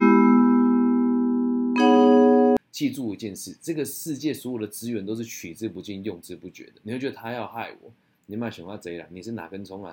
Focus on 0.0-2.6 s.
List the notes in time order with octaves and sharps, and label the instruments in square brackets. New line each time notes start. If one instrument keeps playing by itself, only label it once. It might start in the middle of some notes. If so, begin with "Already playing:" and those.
Already playing: [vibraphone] G#3 B3 E4 G4
B3 D#4 G#4 C#5 F#5